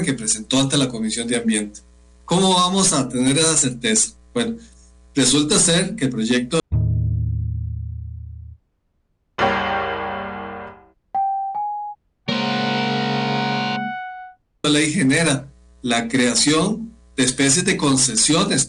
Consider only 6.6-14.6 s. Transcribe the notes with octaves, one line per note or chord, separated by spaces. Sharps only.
D#2 A2 D#3
F#1 C2 G3 A#3 C#5 G5
G5
G#5
C#3 G#3 A#3 A#4 C5 C#5 F#5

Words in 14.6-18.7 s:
de ley genera la creación de especies de concesiones